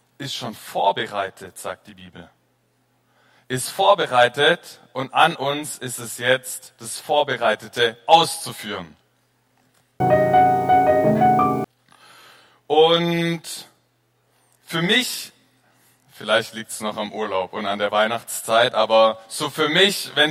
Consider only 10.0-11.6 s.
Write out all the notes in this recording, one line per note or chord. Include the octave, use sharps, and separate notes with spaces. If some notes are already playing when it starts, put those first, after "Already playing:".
Already playing: C3 D#3 F#3 F#5
D#5
F#5
F#5
D#5
C3 D#3 A3 D#5
F#5
D6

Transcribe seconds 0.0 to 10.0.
ist schon vorbereitet, sagt die Bibel. Ist vorbereitet und an uns ist es jetzt, das Vorbereitete auszuführen.